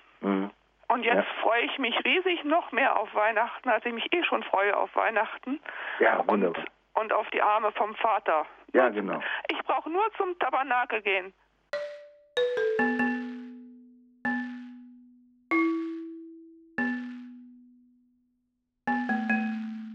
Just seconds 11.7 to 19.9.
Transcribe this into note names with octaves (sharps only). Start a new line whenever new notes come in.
D5
B4
A4
B3
B3
B3
E4
B3
B3
A3
A3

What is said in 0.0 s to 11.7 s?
Mhm. Und jetzt ja. freue ich mich riesig noch mehr auf Weihnachten, als ich mich eh schon freue auf Weihnachten. Ja, wunderbar. Und, und auf die Arme vom Vater. Ja, genau. Ich brauche nur zum Tabernakel gehen.